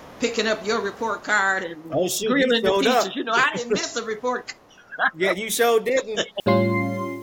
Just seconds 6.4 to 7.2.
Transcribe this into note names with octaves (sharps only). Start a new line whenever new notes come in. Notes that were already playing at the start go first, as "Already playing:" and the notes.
A2 G3 C#4 F4 C6 C7